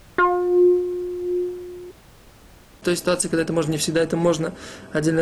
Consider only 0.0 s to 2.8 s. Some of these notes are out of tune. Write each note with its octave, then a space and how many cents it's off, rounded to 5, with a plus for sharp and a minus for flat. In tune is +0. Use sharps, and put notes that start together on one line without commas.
F4 +40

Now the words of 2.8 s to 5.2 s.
той ситуации, когда это можно, не всегда это можно, отдельный